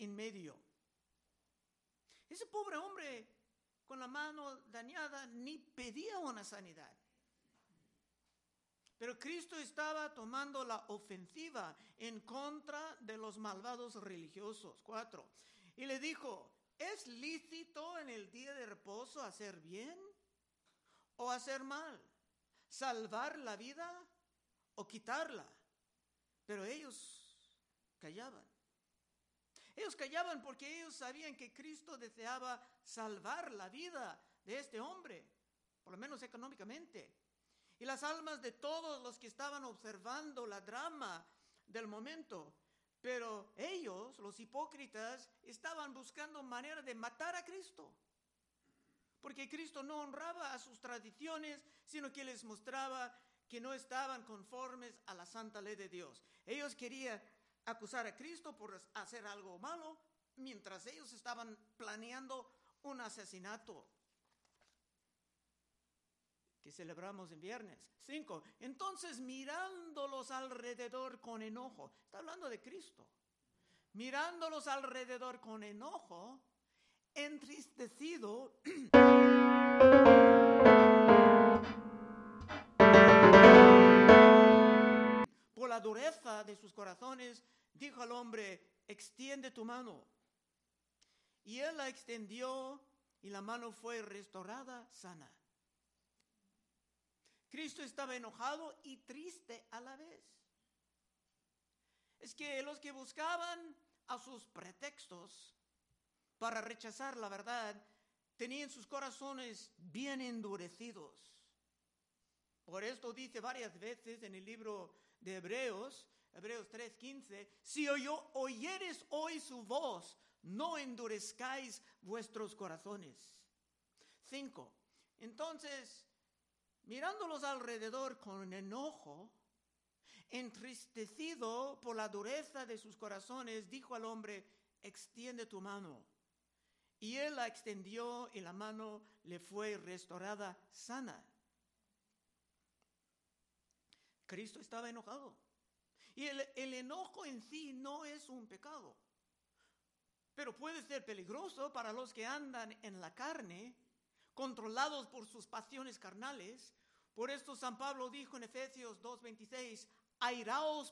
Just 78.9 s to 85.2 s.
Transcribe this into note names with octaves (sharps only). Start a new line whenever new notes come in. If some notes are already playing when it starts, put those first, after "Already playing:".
B3 C#4
C4
C#4
A#3 C4
C4
A3 B3
G#3 A#3
G3 A3
G3 A3
G3 A3
F#3 G#3
G3 A3
A3 B3
A3 B3
A3 B3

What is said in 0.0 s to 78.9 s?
en medio. Ese pobre hombre con la mano dañada ni pedía una sanidad. Pero Cristo estaba tomando la ofensiva en contra de los malvados religiosos. Cuatro. Y le dijo, ¿es lícito en el día de reposo hacer bien o hacer mal? ¿Salvar la vida o quitarla? Pero ellos callaban. Ellos callaban porque ellos sabían que Cristo deseaba salvar la vida de este hombre, por lo menos económicamente y las almas de todos los que estaban observando la drama del momento. Pero ellos, los hipócritas, estaban buscando manera de matar a Cristo. Porque Cristo no honraba a sus tradiciones, sino que les mostraba que no estaban conformes a la santa ley de Dios. Ellos querían acusar a Cristo por hacer algo malo, mientras ellos estaban planeando un asesinato que celebramos en viernes. Cinco, entonces mirándolos alrededor con enojo, está hablando de Cristo, mirándolos alrededor con enojo, entristecido